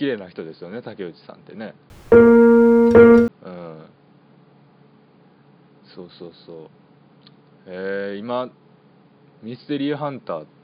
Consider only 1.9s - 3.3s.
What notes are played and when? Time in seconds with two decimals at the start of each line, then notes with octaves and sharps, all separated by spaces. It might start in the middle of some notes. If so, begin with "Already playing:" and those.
2.12 A#3
2.95 A#3